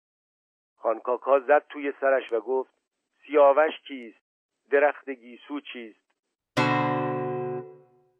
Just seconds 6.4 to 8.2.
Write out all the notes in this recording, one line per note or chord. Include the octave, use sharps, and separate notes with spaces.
B2 D3 F#4 C5